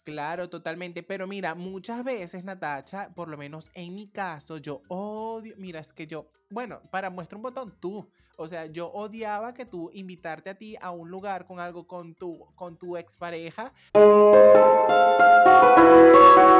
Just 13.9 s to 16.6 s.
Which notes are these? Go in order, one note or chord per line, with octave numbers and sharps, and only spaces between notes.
G#3
C5
A4
F5
F5
F#4
B4
E4
C#5
F#4